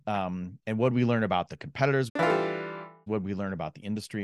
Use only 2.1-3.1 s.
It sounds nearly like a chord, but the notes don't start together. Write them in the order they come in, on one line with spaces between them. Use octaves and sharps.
D4 E3 F4 A4 G3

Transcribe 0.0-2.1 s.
Um, and what do we learn about the competitors?